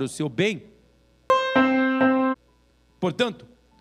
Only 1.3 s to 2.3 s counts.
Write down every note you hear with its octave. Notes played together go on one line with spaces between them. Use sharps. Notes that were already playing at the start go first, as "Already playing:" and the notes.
Already playing: C5
C4
C4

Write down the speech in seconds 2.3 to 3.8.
Portanto,